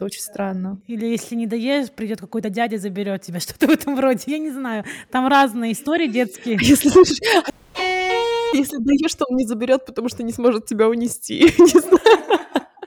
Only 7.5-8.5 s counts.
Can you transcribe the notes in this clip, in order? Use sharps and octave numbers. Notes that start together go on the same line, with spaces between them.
F#4
A#4